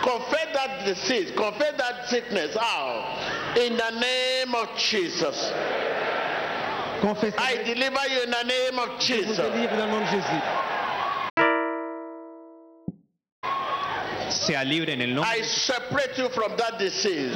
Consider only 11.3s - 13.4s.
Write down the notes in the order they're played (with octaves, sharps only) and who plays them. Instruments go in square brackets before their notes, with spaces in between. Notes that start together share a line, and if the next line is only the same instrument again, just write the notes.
[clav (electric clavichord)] E4 A#4 D5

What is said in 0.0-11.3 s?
Confess that disease. Confess that sickness out. In the name of Jesus. Confessez. I deliver you in the name of vous Jesus. délivre dans le nom de Jésus.